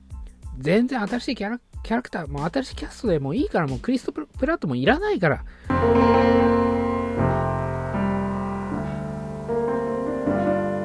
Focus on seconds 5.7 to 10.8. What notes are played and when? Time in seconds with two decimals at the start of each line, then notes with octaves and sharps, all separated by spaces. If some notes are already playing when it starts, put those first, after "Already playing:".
Already playing: F1 F2 D3 C4
5.82 A#3
5.95 C4
6.01 A#3
6.14 C4
6.21 A#3
6.40 C4
7.17 F1 F2 C3
7.94 G3
8.71 D2 D3
9.49 A#3
9.68 C4
9.87 C4
10.06 D4
10.26 G1 G2 D3 D4
10.35 F4
10.46 D4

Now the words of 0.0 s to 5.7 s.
全然新しいキャラキャラクター、もう新しいキャストでもいいから、もうクリストプラットもいらないから、